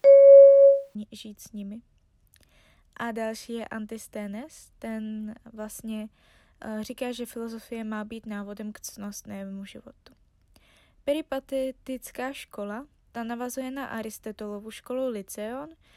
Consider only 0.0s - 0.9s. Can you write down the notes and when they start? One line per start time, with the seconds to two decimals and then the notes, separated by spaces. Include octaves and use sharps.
0.04 C#5